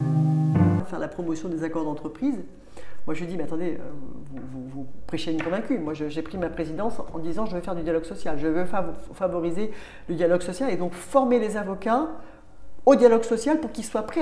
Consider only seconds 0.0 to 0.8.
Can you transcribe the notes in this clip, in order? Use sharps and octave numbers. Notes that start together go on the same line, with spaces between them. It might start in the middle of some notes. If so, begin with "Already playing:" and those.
Already playing: C3 D#3
G2 D3 F3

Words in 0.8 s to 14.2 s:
à faire la promotion des accords d'entreprise, moi je lui dis mais attendez, euh, vous, prêchez une convaincue. Moi j'ai pris ma présidence en disant je veux faire du dialogue social, je veux favoriser le dialogue social et donc former les avocats au dialogue social pour qu'ils soient prêts